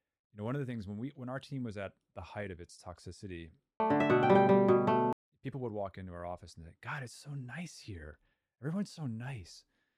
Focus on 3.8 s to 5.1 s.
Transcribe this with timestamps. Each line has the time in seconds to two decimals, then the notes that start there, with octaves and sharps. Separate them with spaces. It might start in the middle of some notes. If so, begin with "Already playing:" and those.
Already playing: A3 D5
3.90 D3
4.00 E5
4.10 B2 F#5
4.23 G5
4.30 G3
4.35 G5
4.49 G3
4.68 B2
4.87 A3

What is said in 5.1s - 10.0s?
people would walk into our office and say, "God, it's so nice here. Everyone's so nice."